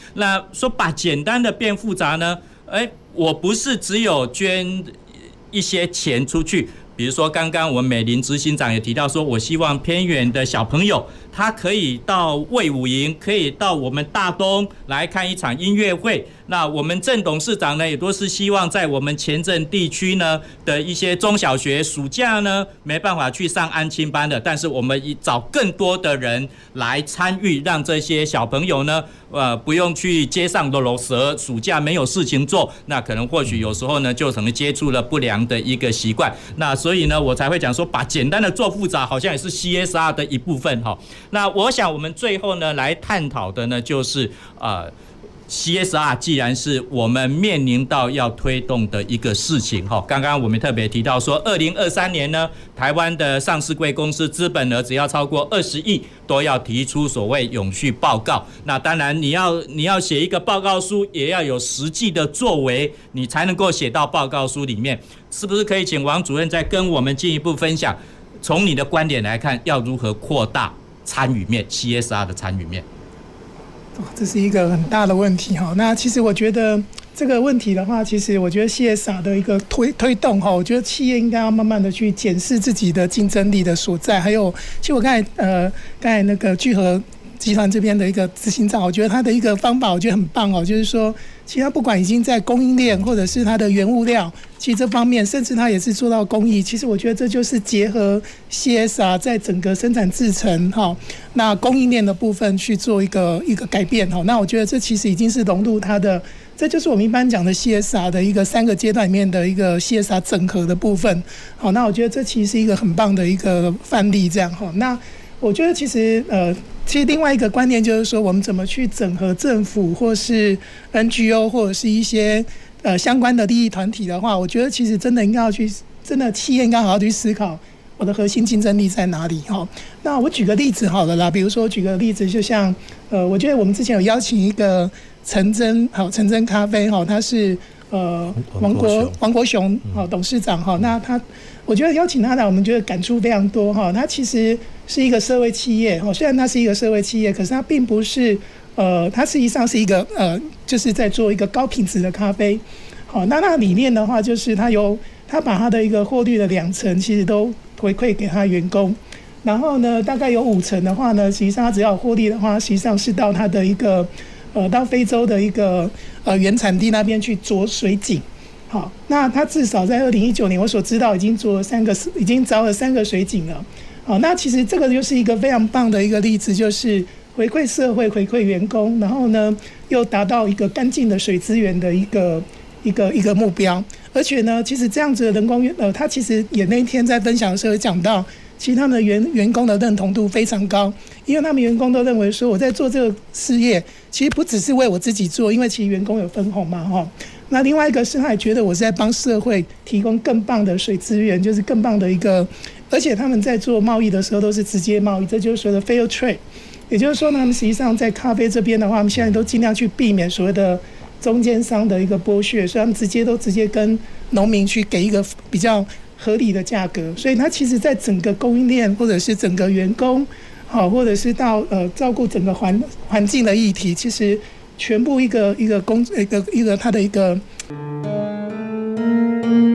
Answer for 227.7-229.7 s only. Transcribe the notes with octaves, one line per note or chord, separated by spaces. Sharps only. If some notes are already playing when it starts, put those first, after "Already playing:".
Already playing: D3
G#3
A3
A#3
A#3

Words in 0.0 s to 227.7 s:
那说把简单的变复杂呢？诶，我不是只有捐一些钱出去。比如说，刚刚我们美林执行长也提到说，我希望偏远的小朋友。他可以到魏武营，可以到我们大东来看一场音乐会。那我们郑董事长呢，也都是希望在我们前镇地区呢的一些中小学，暑假呢没办法去上安亲班的，但是我们找更多的人来参与，让这些小朋友呢，呃，不用去街上的搂蛇，暑假没有事情做，那可能或许有时候呢，就可能接触了不良的一个习惯。那所以呢，我才会讲说，把简单的做复杂，好像也是 CSR 的一部分哈。那我想，我们最后呢来探讨的呢，就是呃，CSR 既然是我们面临到要推动的一个事情哈。刚刚我们特别提到说，二零二三年呢，台湾的上市贵公司资本额只要超过二十亿，都要提出所谓永续报告。那当然，你要你要写一个报告书，也要有实际的作为，你才能够写到报告书里面。是不是可以请王主任再跟我们进一步分享，从你的观点来看，要如何扩大？参与面，CSR 的参与面，这是一个很大的问题哈。那其实我觉得 这个问题的话，其实我觉得 CSR 的一个推推动哈，我觉得企业应该要慢慢的去检视自己的竞争力的所在。还有，其实我刚才呃，刚才那个聚合集团这边的一个执行长，我觉得他的一个方法，我觉得很棒哦，就是说。其实他不管已经在供应链，或者是它的原物料，其实这方面，甚至他也是做到工艺。其实我觉得这就是结合 CSR 在整个生产制程哈，那供应链的部分去做一个一个改变哈。那我觉得这其实已经是融入它的，这就是我们一般讲的 CSR 的一个三个阶段里面的一个 CSR 整合的部分。好，那我觉得这其实是一个很棒的一个范例，这样哈。那我觉得其实呃。其实另外一个观念就是说，我们怎么去整合政府或是 NGO 或者是一些 呃相关的利益团体的话，我觉得其实真的应该要去，真的企业应该好好去思考我的核心竞争力在哪里哈。那我举个例子好了啦，比如说举个例子，就像呃，我觉得我们之前有邀请一个陈真好，陈真咖啡哈，他是呃王国王国雄好董事长哈，那他。我觉得邀请他来，我们觉得感触非常多哈。他其实是一个社会企业哈，虽然他是一个社会企业，可是他并不是呃，他实际上是一个呃，就是在做一个高品质的咖啡。好，那那里面的话，就是他有他把他的一个获利的两成，其实都回馈给他员工。然后呢，大概有五成的话呢，实际上他只要获利的话，实际上是到他的一个呃，到非洲的一个呃原产地那边去做水井。好，那他至少在二零一九年，我所知道已经做了三个，已经凿了三个水井了。好，那其实这个就是一个非常棒的一个例子，就是回馈社会、回馈员工，然后呢又达到一个干净的水资源的一个一个一个目标。而且呢，其实这样子的人工员呃，他其实也那一天在分享的时候讲到，其实他们的员员工的认同度非常高，因为他们员工都认为说，我在做这个事业，其实不只是为我自己做，因为其实员工有分红嘛，哈。那另外一个是，他也觉得我是在帮社会提供更棒的水资源，就是更棒的一个，而且他们在做贸易的时候都是直接贸易，这就是所谓的 fair trade，也就是说呢，他们实际上在咖啡这边的话，他们现在都尽量去避免所谓的中间商的一个剥削，所以他们直接都直接跟农民去给一个比较合理的价格，所以他其实在整个供应链或者是整个员工，好，或者是到呃照顾整个环环境的议题，其实。全部一个一个公一个一个它的一个